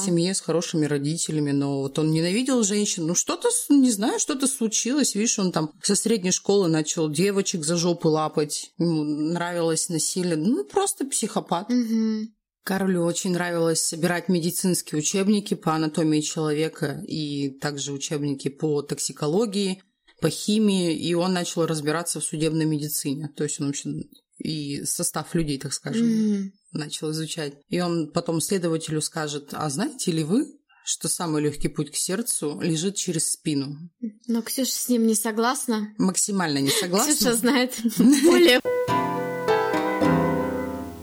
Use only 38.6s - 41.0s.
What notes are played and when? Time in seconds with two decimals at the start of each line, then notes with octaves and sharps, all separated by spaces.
38.65 B4
38.88 C3 F3 A#3 D4 B5
39.15 B4
39.48 E4 G4 A4 G#5
39.73 G3 D#4 F#4
40.01 E2 G2 C4 A#4 A5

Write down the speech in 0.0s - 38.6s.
семье с хорошими родителями, но вот он ненавидел женщин. Ну, что-то, не знаю, что-то случилось. Видишь, он там со средней школы начал девочек за жопу лапать. Ему нравилось насилие. Ну, просто психопат. Угу. Карлю очень нравилось собирать медицинские учебники по анатомии человека и также учебники по токсикологии, по химии, и он начал разбираться в судебной медицине. То есть он вообще и состав людей, так скажем, начал изучать. И он потом следователю скажет, а знаете ли вы, что самый легкий путь к сердцу лежит через спину. Но Ксюша с ним не согласна. Максимально не согласна. Ксюша знает более